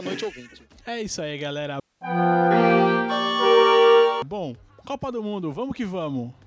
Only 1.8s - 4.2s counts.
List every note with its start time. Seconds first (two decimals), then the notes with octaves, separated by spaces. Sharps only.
2.04 F3 B3 F#5 G5
2.50 A#3 G4
3.09 D5 C#6
3.41 G4 A#4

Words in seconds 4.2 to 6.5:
Bom, Copa do Mundo, vamos que vamos.